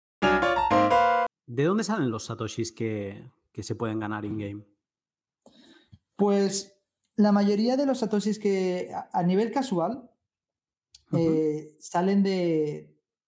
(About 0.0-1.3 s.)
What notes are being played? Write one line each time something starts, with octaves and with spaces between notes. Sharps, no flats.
C2 F#3 D4 G#5 F6 F7
F4 C#5 D5
A5 A#5
G#2 A#3 C4 C6
A#3 B4 C5 F5